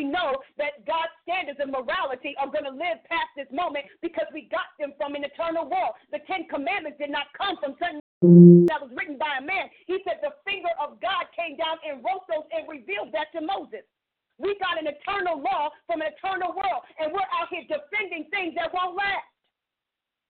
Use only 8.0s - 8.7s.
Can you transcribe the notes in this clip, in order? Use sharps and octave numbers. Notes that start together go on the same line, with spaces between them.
F3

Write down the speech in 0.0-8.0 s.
know that God's standards of morality are going to live past this moment? Because we got them from an eternal world. The Ten Commandments did not come from something